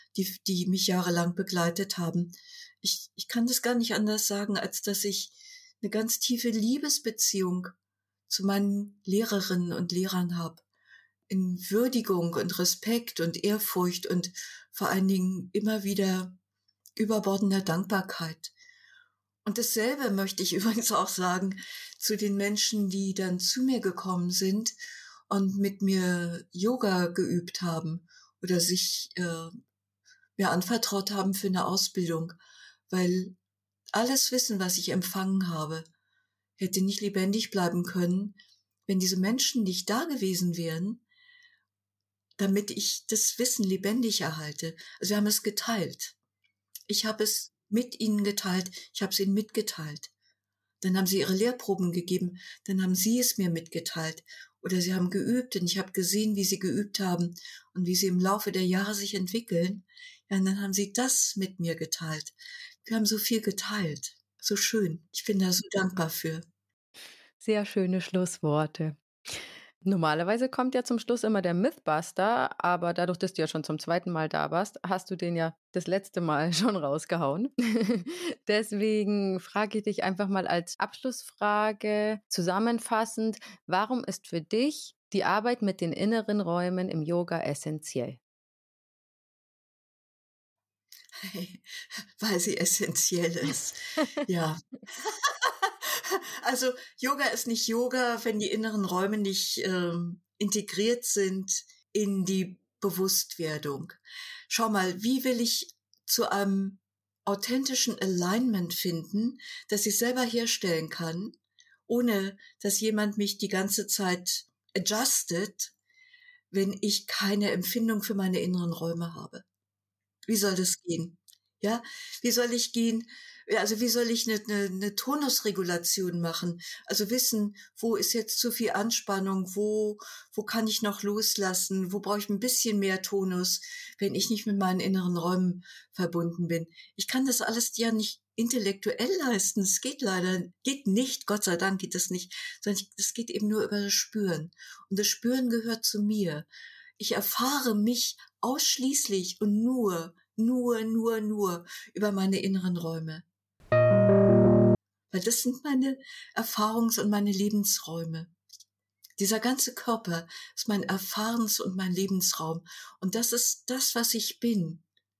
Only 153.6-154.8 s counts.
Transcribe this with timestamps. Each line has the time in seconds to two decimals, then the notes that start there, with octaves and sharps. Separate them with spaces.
153.72 A#2 D#5
153.91 G3
154.09 G3
154.28 A#2
154.46 A#2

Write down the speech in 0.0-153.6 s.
die, die mich jahrelang begleitet haben. Ich, ich kann das gar nicht anders sagen, als dass ich eine ganz tiefe Liebesbeziehung zu meinen Lehrerinnen und Lehrern habe in Würdigung und Respekt und Ehrfurcht und vor allen Dingen immer wieder überbordender Dankbarkeit. Und dasselbe möchte ich übrigens auch sagen zu den Menschen, die dann zu mir gekommen sind und mit mir Yoga geübt haben oder sich äh, mir anvertraut haben für eine Ausbildung, weil alles Wissen, was ich empfangen habe, hätte nicht lebendig bleiben können, wenn diese Menschen nicht da gewesen wären, damit ich das Wissen lebendig erhalte. Also wir haben es geteilt. Ich habe es mit ihnen geteilt, ich habe es ihnen mitgeteilt. Dann haben sie ihre Lehrproben gegeben, dann haben sie es mir mitgeteilt. Oder sie haben geübt und ich habe gesehen, wie sie geübt haben und wie sie im Laufe der Jahre sich entwickeln. Ja, und dann haben sie das mit mir geteilt. Wir haben so viel geteilt. So schön. Ich bin da so dankbar für. Sehr schöne Schlussworte. Normalerweise kommt ja zum Schluss immer der Mythbuster, aber dadurch, dass du ja schon zum zweiten Mal da warst, hast du den ja das letzte Mal schon rausgehauen. Deswegen frage ich dich einfach mal als Abschlussfrage zusammenfassend, warum ist für dich die Arbeit mit den inneren Räumen im Yoga essentiell? Weil sie essentiell ist. ja. Also Yoga ist nicht Yoga, wenn die inneren Räume nicht ähm, integriert sind in die Bewusstwerdung. Schau mal, wie will ich zu einem authentischen Alignment finden, das ich selber herstellen kann, ohne dass jemand mich die ganze Zeit adjustet, wenn ich keine Empfindung für meine inneren Räume habe. Wie soll das gehen? Ja, wie soll ich gehen, also wie soll ich eine, eine, eine Tonusregulation machen? Also wissen, wo ist jetzt zu viel Anspannung, wo, wo kann ich noch loslassen, wo brauche ich ein bisschen mehr Tonus, wenn ich nicht mit meinen inneren Räumen verbunden bin. Ich kann das alles ja nicht intellektuell leisten. Es geht leider, geht nicht, Gott sei Dank geht das nicht, sondern es geht eben nur über das Spüren. Und das Spüren gehört zu mir. Ich erfahre mich ausschließlich und nur, nur, nur, nur über meine inneren Räume